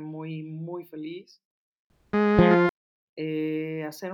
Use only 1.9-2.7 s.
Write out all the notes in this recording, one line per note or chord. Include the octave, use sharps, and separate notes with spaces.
G#3
F3
F4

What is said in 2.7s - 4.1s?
Eh, hacer